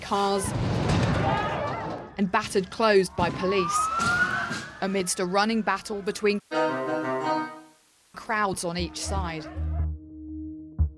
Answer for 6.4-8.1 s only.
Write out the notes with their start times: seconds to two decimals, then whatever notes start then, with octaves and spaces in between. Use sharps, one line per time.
6.51 D#3 B3 D#4
6.68 C3
6.85 D#3 B3 D#4
7.02 C3
7.20 D#3 B3 D#4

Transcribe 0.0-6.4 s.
cars, and battered closed by police, amidst a running battle between